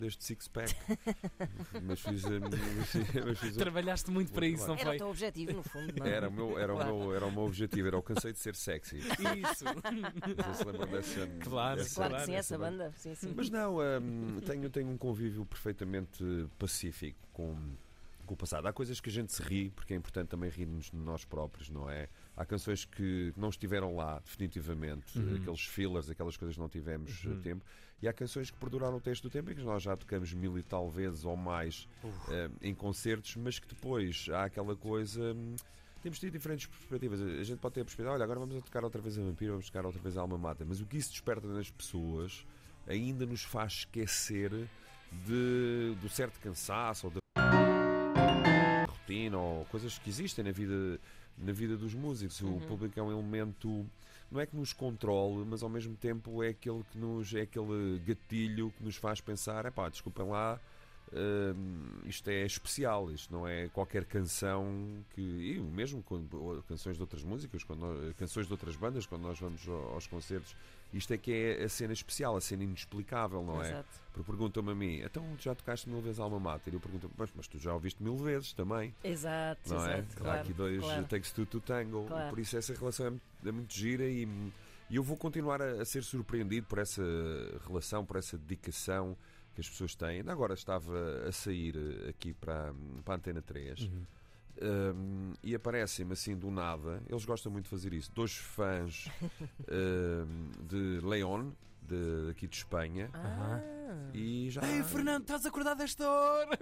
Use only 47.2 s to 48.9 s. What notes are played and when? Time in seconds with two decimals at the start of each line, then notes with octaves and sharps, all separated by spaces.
47.36 B1 F6
47.52 D4 F#4 D#5 A#5
48.15 A#1 C3 F5
48.28 F7
48.45 E3 D#4 A5 A6 C7